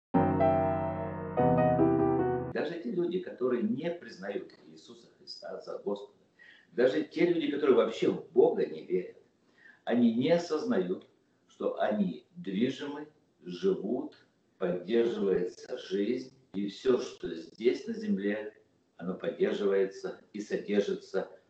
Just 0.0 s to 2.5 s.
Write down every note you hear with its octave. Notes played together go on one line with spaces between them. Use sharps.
F#1 F#2 D#3 F#3 G5
E5 G5
E2 C3 E3 B3 D#5 F#5
D#5 F#5
E4 G4
E4 G4
F#4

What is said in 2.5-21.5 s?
Даже те люди, которые не признают Иисуса Христа за Господа, даже те люди, которые вообще в Бога не верят, они не осознают, что они движимы, живут, поддерживается жизнь, и все, что здесь на земле, оно поддерживается и содержится